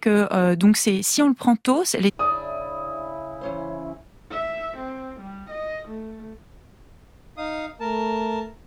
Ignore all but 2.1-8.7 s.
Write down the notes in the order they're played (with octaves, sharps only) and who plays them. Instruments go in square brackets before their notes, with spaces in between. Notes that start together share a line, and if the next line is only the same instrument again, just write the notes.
[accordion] C#3 E4 [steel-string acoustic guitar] D4 D5 E5 [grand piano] D#6
[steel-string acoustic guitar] E3 C#4 C5
[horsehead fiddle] E5
C4
G3
D#5
A3
[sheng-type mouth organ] D#4 F5 D#6
[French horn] A3 [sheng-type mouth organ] A#4 A5